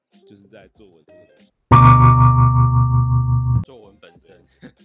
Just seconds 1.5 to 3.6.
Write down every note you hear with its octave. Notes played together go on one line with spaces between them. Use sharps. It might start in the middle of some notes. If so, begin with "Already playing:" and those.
D2 B2 A#5 C#6 D6